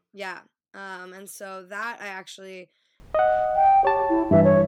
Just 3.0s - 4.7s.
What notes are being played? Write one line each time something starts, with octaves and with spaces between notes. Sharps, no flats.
D#5 F#5
G5
G4 C#5 A5
E4
G2 E3 E5
C#5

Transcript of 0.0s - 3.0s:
Yeah. Um, and so that I actually